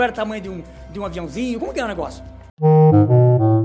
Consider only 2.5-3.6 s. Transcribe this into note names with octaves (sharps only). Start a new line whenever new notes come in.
D#3
G#2
B2
A2